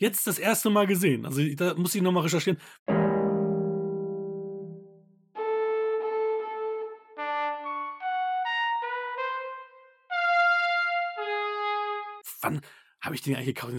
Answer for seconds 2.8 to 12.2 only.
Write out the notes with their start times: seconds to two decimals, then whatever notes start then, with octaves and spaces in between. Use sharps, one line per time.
2.88 E3 G3 G#3 A#3 C#4 C#5
5.36 A4
6.02 A4
6.42 A4
7.17 D4
7.65 C#6
8.01 F#5
8.45 A#5
8.83 B4
9.17 C5
10.11 F5
11.18 G#4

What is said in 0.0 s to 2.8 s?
jetzt das erste Mal gesehen. Also da muss ich nochmal recherchieren.